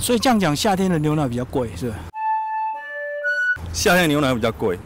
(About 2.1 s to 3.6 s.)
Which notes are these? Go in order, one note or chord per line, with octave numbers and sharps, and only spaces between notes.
A5
D5
F#6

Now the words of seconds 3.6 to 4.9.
夏天牛奶比较贵。